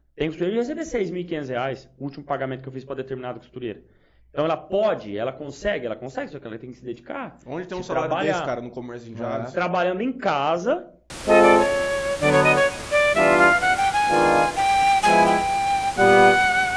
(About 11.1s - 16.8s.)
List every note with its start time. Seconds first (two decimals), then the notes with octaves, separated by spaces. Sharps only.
11.27 G#3 C4 F4 A4 D#5
11.43 D5
11.58 C#5
12.21 D3 F#3 B3 D5
12.32 C#5
12.44 D#5
12.56 C#5
12.91 D5
13.15 E3 G3 B3 D4 F4 E5
13.38 F5
13.61 F#5
13.77 G5
13.93 G#5
14.09 D#3 G#3 B3 D4 F4
14.56 G5
15.03 F3 G#3 B3 E4 G#5
15.26 G5
15.97 A#2 G3 B3 F#5